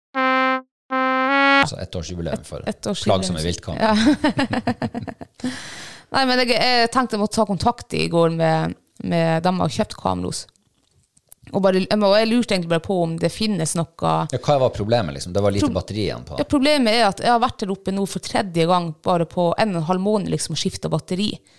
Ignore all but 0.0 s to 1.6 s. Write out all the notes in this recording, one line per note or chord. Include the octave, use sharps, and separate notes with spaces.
C4
C4
C#4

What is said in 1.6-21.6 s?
Altså ettårsjubileum for Et et plagsomme jubileum. viltkamera. Nei, men jeg, jeg tenkte jeg måtte ta kontakt i går med, med dem jeg har kjøpt kamera hos. Og, bare, jeg lurte egentlig bare på om det finnes noe Ja, hva var problemet, liksom? Det var lite batteri igjen på. Ja, Problemet er at jeg har vært der oppe nå for tredje gang bare på en og en halv måned liksom, og skifta batteri.